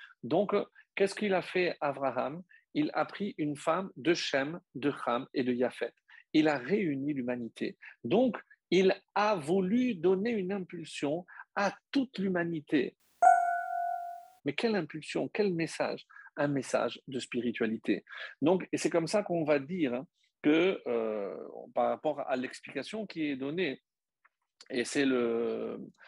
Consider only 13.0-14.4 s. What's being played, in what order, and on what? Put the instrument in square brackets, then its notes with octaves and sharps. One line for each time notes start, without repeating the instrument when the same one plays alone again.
[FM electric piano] F5 F#5